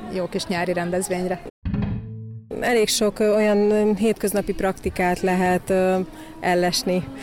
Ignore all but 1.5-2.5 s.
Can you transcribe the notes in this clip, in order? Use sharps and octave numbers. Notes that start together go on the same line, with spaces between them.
G2
C#3
E3
A2